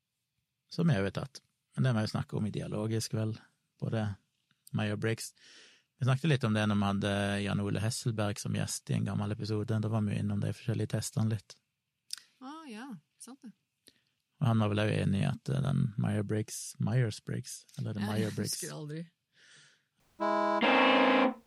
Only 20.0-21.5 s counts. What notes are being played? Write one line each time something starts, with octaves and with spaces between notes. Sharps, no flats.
G#3 E4
A#3 C4 C#4 D#4 C#5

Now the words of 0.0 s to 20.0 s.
Som er jo et tatt. Men det må vi jo snakke om i dialogisk, vel. Både Meyer Briggs. Vi snakket litt om det når vi hadde Jan Ole Hesselberg som gjest i en gammel episode. Da var vi innom de forskjellige testene litt. ah, ja, sant det. Og han var vel òg enig i at eh, den Meyer Briggs Myers-Briggs, eller er det Meyer-Briggs Jeg husker aldri.